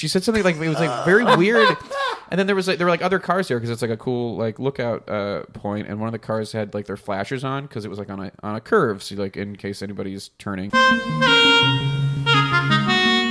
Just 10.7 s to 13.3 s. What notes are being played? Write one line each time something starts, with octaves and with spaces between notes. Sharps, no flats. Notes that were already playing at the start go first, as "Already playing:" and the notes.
A#3 C5
A#3
D#3
C5
C#4 A#4
C#4
C3
C#3
C#3
C#3
A#4
C#4 G#4
C#3 F4
G#3 D#4
A#3 F#4
A#3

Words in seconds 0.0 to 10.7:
She said something like it was like very weird. And then there was like there were like other cars there because it's like a cool like lookout uh, point, and one of the cars had like their flashers on because it was like on a on a curve, so like in case anybody's turning